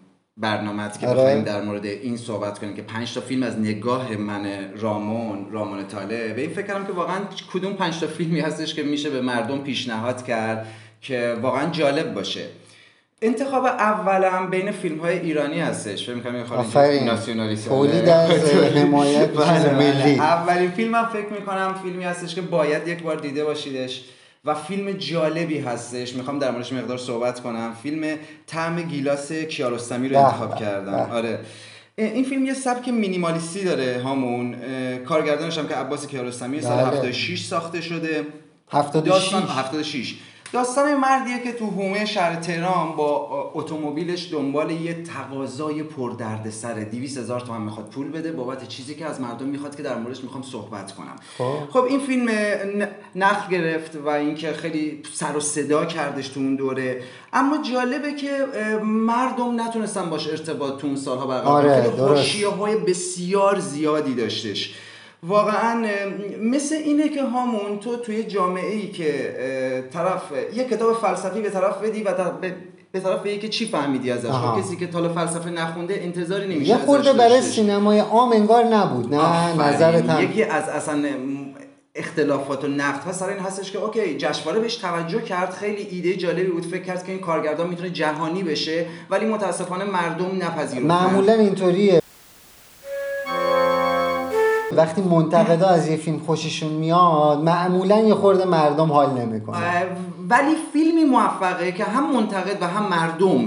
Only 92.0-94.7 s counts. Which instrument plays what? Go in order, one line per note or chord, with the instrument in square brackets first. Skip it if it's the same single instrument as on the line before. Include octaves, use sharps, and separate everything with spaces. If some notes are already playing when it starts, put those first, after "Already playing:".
[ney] C#5
[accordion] F2 C4 C#6
[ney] A4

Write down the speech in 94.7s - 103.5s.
وقتی منتقدا از یه فیلم خوششون میاد معمولا یه خورده مردم حال نمی‌کنه ولی فیلمی موفقه که هم منتقد و هم مردم.